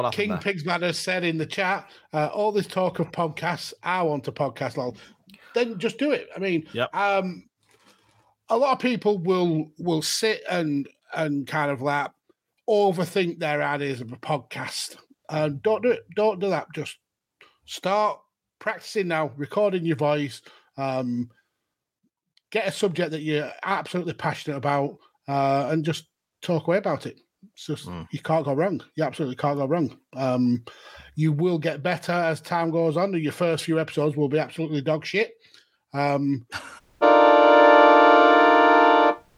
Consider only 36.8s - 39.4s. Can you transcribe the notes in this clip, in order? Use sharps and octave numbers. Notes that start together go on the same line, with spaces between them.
D4 D#4 F4 A4 A#4 D5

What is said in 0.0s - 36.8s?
what happened King there. Pigs Bladders said in the chat, uh, all this talk of podcasts, I want a podcast, lol. Then just do it. I mean, Yep. um, a lot of people will will sit and and kind of like overthink their ideas of a podcast. And don't do it. Don't do that. Just start practicing now, recording your voice. Um, get a subject that you're absolutely passionate about, uh, and just talk away about it. It's just you can't go wrong. You absolutely can't go wrong. Um, you will get better as time goes on. Your first few episodes will be absolutely dog shit. Um,